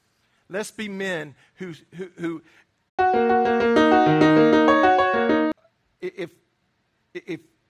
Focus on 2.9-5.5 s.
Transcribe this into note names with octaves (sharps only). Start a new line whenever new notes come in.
F#4
A#3
F#4
A#3
A#3
D#4
F#4
D#3
D#4
A#3
D#4
C#5
F#4
C#5
A#3
D#4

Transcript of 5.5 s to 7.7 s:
if, if,